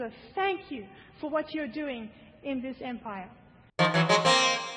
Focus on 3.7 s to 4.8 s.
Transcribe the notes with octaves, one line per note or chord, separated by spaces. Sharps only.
D#3 F3
E3 F#3
F#3 G#3
A#3 C4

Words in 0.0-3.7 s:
a thank you for what you're doing in this empire.